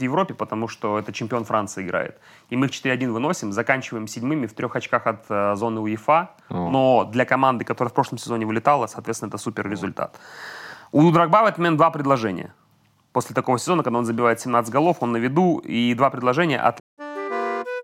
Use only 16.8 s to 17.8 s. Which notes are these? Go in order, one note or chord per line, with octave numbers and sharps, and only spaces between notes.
D4 D5
G4
A#3 F4 B4
B4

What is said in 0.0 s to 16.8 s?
в Европе, потому что это чемпион Франции играет. И мы их 4-1 выносим, заканчиваем седьмыми в трех очках от э, зоны УЕФА. Но для команды, которая в прошлом сезоне вылетала, соответственно, это супер результат. У Драгба в этот момент два предложения. После такого сезона, когда он забивает 17 голов, он на виду, и два предложения от